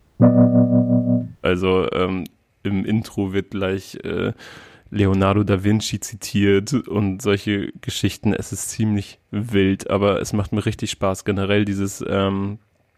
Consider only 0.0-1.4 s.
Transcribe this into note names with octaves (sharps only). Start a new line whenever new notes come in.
A#2 F#3 B3 D5 D#5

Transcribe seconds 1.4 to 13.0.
Also ähm, im Intro wird gleich äh, Leonardo da Vinci zitiert und solche Geschichten. Es ist ziemlich wild, aber es macht mir richtig Spaß. Generell dieses ähm,